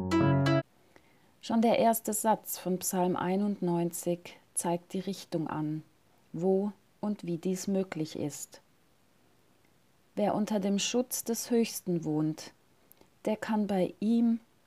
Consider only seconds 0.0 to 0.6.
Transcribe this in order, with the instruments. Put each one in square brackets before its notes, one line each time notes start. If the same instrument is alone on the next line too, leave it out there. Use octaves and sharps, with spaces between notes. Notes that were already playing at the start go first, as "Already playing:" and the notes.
Already playing: [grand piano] F#2
[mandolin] E4
[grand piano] C#3
[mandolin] E4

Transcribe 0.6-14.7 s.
Schon der erste Satz von Psalm 91 zeigt die Richtung an, wo und wie dies möglich ist. Wer unter dem Schutz des Höchsten wohnt, der kann bei ihm,